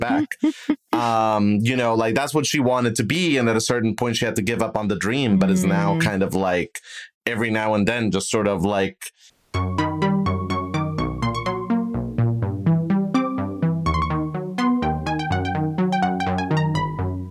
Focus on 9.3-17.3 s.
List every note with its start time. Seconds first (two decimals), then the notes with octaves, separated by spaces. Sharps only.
9.54 F#2 C#6
9.78 D#3 B5
10.02 G3 B5
10.26 F#2 C#6
10.50 F#2 C#6
10.74 D#3 D6
10.98 B1 C#6
11.22 A#2 C6
11.35 C#6
11.46 F#3 C6
11.70 A#3
11.94 B1
12.18 A#2
12.42 G2
12.66 E3
12.90 G3
13.14 C4 D6
13.38 G2
13.63 E3
13.86 D#2 C#6
13.94 C6
14.02 C#6
14.10 D#3
14.34 F#3
14.58 B3 C6
14.82 D#2 G5
15.06 D#3 G#5
15.19 G5
15.31 F#2 F#5
15.45 G5
15.55 D#3
15.78 F#3
15.92 G5
16.02 F#2 F#5
16.20 G5
16.27 F#2
16.38 G#5
16.51 D#3
16.57 A#5
16.74 G1 B5
16.99 F#2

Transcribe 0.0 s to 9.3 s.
back um you know like that's what she wanted to be and at a certain point she had to give up on the dream but is now Mm. kind of like every now and then just sort of like